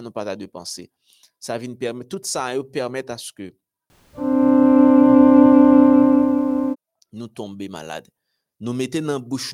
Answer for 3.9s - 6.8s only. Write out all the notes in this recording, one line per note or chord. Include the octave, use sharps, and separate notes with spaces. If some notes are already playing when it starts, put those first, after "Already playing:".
C4 D4